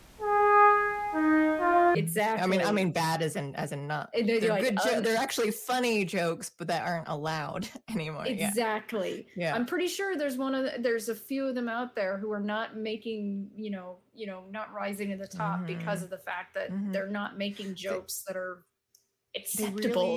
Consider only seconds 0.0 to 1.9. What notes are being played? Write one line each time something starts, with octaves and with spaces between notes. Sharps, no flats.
G#4
D#4
F4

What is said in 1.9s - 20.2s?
Exactly. I mean, I mean, bad as in as in not. They're, they're like, good. Jo- they're actually funny jokes, but that aren't allowed anymore. Exactly. Yeah. yeah. I'm pretty sure there's one of the, there's a few of them out there who are not making you know you know not rising to the top mm-hmm. because of the fact that mm-hmm. they're not making jokes they, that are acceptable.